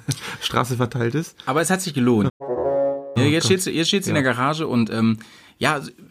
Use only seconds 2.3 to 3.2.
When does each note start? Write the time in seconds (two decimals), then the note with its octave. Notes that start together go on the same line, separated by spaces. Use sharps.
2.41 C#3
2.48 B2
2.56 E2
2.63 C#3